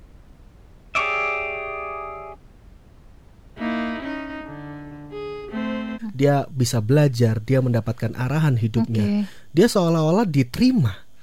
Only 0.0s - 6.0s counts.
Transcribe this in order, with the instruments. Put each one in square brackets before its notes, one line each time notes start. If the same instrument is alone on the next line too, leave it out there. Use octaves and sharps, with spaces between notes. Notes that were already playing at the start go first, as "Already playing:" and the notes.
[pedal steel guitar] G4 G#4 C#5 D5 E5
[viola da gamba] A#3 D#4 E4
C#4 D#4
D3
G#4
A3 C4 C5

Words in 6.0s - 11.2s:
dia bisa belajar, dia mendapatkan arahan hidupnya, dia seolah-olah diterima,